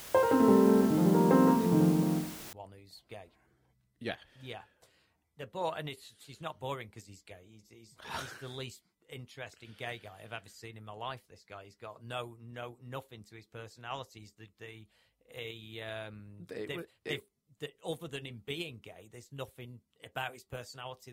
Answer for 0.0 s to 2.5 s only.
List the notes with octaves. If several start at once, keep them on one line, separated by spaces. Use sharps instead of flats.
C5
A#4
C4
A3
G3
A3
A3
D#3
F3
G3
A#3
C4
A#3
A3
F3
D#3
F3
F3
F3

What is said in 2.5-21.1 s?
one who's gay. Yeah, Yeah, the bore and it's she's not boring because he's gay. He's, he's he's the least interesting gay guy I've ever seen in my life. This guy, he's got no no nothing to his personality. He's the the a um It they've- wa- they've- that other than him being gay, there's nothing about his personality